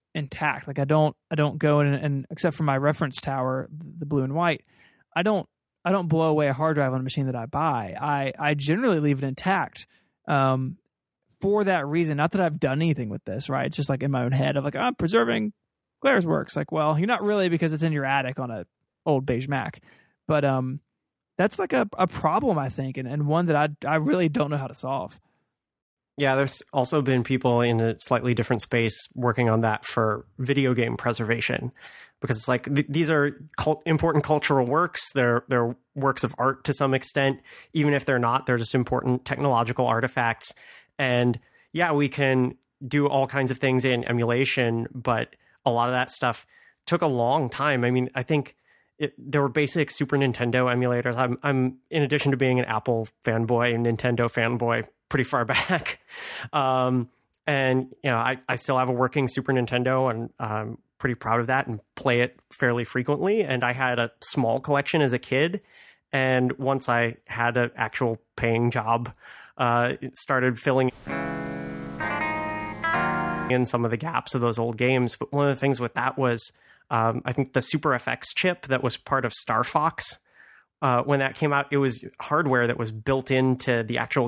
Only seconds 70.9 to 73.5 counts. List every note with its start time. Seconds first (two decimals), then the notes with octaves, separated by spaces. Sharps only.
71.07 C#2 C#3 E3
72.00 A2 F3 G#3 D#4
72.10 D4
72.21 D#4
72.84 E4
72.93 D#2 D#3 F#3 A#3 F4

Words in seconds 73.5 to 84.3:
in some of the gaps of those old games. But one of the things with that was, um, I think the Super FX chip that was part of Star Fox. Uh, when that came out, it was hardware that was built into the actual